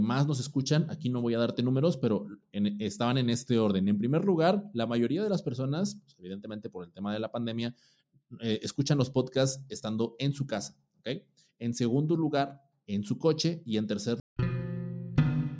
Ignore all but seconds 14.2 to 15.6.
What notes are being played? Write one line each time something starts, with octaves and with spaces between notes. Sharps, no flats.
B2 F3
D3 D#3 B3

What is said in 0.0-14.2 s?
más nos escuchan, aquí no voy a darte números, pero estaban en este orden. En primer lugar, la mayoría de las personas, pues, evidentemente por el tema de la pandemia, eh, escuchan los podcasts estando en su casa. En segundo lugar, en su coche y en tercer